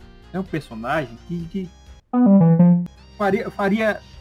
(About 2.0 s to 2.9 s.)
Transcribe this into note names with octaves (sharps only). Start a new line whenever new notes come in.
B3
G3
E3
F3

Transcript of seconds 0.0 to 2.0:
É um personagem que, que